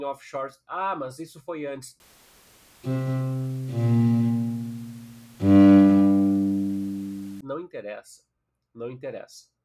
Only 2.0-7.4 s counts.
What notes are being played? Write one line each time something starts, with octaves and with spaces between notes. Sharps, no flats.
C3
A#2
G2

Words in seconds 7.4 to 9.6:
Não interessa. Não interessa.